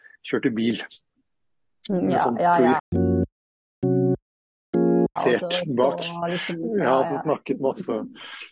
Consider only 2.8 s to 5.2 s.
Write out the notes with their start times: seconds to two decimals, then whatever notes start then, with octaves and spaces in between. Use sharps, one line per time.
2.92 F#2 F3 A#3 C#4 F#4
3.83 C3 F#3 C#4 F#4
4.74 F3 A#3 C#4 F4 G#4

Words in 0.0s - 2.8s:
kjørte bil. Ja, sånn ja, ja.